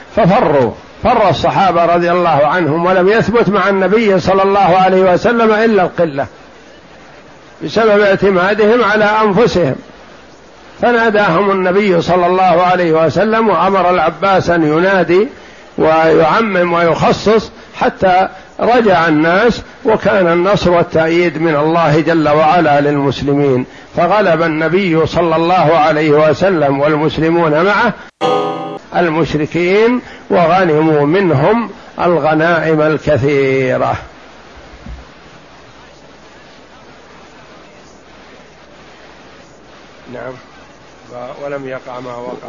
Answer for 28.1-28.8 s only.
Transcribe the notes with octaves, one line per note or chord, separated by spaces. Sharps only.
E2 C3 D#3 G#3 B3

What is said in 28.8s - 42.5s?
المشركين وغنموا منهم الغنائم الكثيرة. نعم. ولم يقع ما وقع.